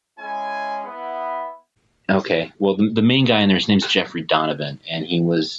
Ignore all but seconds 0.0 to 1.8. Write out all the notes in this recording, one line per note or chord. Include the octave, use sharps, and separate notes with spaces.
G#3 C#4 E4 G#5
B3 E4